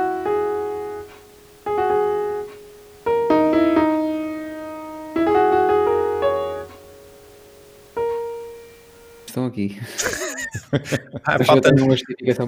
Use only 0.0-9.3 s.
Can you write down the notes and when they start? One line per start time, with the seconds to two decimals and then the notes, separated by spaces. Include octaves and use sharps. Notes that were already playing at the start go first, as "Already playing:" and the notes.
Already playing: E4 F#4
0.26 G#4
1.66 G#4
1.78 F#4
1.90 G#4
3.06 A#4
3.30 D#4
3.53 E4
3.76 D#4
5.16 E4
5.27 G#4
5.35 F#4
5.52 F#4
5.69 G#4
5.86 A#4
6.22 C#5
7.97 A#4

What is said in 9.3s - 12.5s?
estão aqui. ah, falta uma justificação